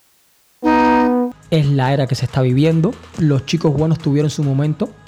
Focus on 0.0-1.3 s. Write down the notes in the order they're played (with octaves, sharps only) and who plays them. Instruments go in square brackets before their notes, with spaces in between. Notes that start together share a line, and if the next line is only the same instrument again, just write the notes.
[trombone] B3 [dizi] D#4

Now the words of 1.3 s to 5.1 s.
Es la era que se está viviendo. Los chicos buenos tuvieron su momento